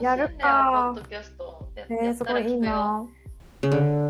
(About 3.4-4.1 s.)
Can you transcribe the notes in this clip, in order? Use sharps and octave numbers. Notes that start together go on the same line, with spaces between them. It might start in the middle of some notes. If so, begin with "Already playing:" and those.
C#3
D3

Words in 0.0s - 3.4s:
やるか。ポッドキャストやへえ、すごいいいな。